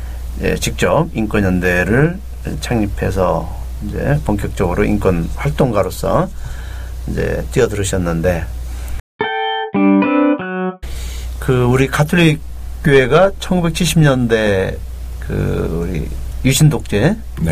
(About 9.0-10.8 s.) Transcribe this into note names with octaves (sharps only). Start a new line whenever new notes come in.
A4 G5
G3 D4
C4 D4 B4
F#3 F#6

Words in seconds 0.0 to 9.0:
예, 직접 인권연대를 창립해서 이제 본격적으로 인권 활동가로서 이제 뛰어들으셨는데